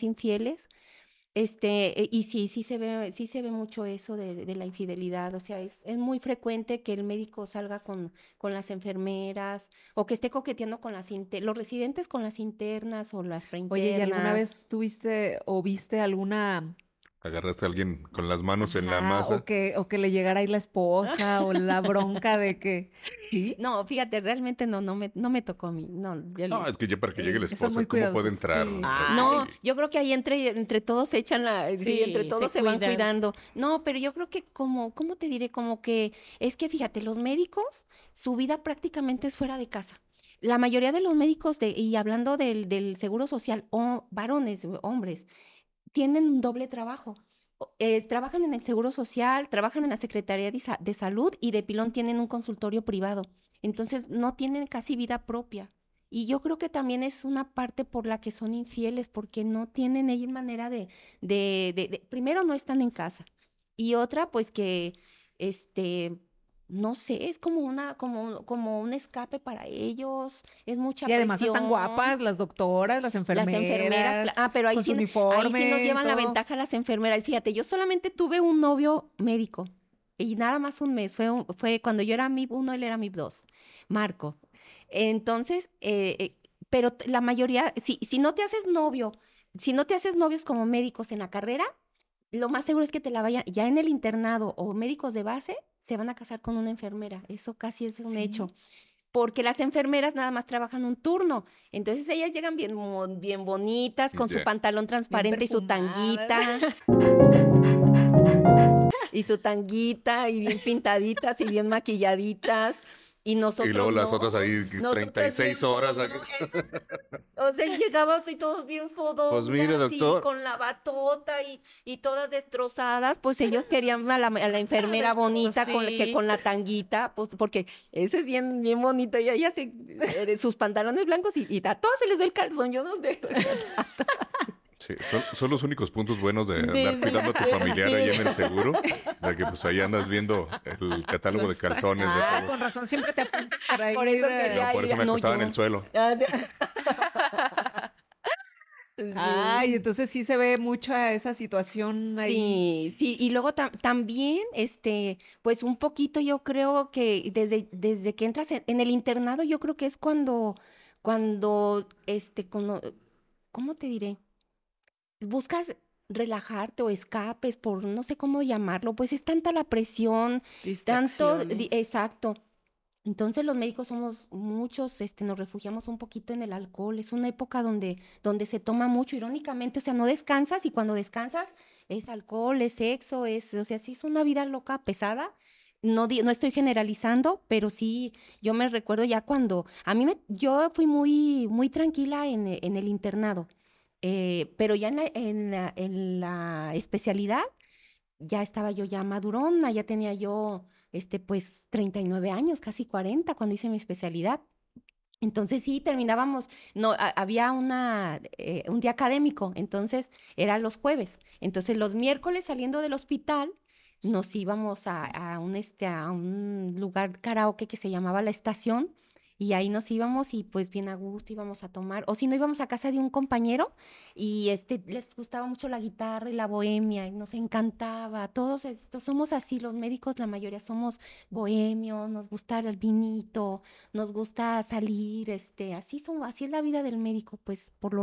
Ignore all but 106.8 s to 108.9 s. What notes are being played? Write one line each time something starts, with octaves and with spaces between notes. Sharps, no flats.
A#2 F#3 C4 G#4
C5
C3 D#3 G#3 C#4 C#5
C#5
C#3 F#3 C#4
C#3 G#3 C#4
F2 D#3 F#3 D#5
F2 C#3 F3 A#3 F5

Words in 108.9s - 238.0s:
y su tanguita, y bien pintaditas y bien maquilladitas. Y nosotros. Y luego las no. otras ahí, Nosotros 36 bien horas. O sea, llegábamos y todos bien fodos. Pues mire, doctor. Con la batota y, y todas destrozadas. Pues ellos querían a la, a la enfermera bonita con, que con la tanguita, pues porque ese es bien, bien bonito. Y ella se, eh, sus pantalones blancos y, y a todos se les ve el calzón. Yo no sé. Sí, son, son los únicos puntos buenos de andar sí. cuidando a tu familiar ahí en el seguro. De que pues ahí andas viendo el catálogo de calzones. de Ah, con razón, siempre te apuntas para ir. Por eso quería No, por eso me no, acostaba en el suelo. Ay, entonces sí se ve mucha esa situación ahí. Sí, sí, y luego tam- también, este, pues un poquito yo creo que desde, desde que entras en, en el internado, yo creo que es cuando, cuando, este, cono- ¿cómo te diré? Buscas relajarte o escapes por no sé cómo llamarlo, pues es tanta la presión, tanto, exacto. Entonces los médicos somos muchos, este, nos refugiamos un poquito en el alcohol. Es una época donde, donde se toma mucho, irónicamente, o sea, no descansas y cuando descansas es alcohol, es sexo, es, o sea, sí es una vida loca, pesada. No, no estoy generalizando, pero sí, yo me recuerdo ya cuando, a mí me, yo fui muy, muy tranquila en, en el internado, eh, pero ya en la, especialidad, ya estaba yo ya madurona, ya tenía yo, este, pues, 39 años, casi 40 cuando hice mi especialidad. Entonces sí, terminábamos, no, había una, eh, un día académico, entonces era los jueves. Entonces los miércoles saliendo del hospital nos íbamos a, a un, este, a un lugar karaoke que se llamaba La Estación y ahí nos íbamos y pues bien a gusto íbamos a tomar, o si no íbamos a casa de un compañero y este les gustaba mucho la guitarra y la bohemia y nos encantaba. Todos estos somos así, los médicos la mayoría somos bohemios, nos gusta el vinito, nos gusta salir, este, así somos, así es la vida del médico, pues por lo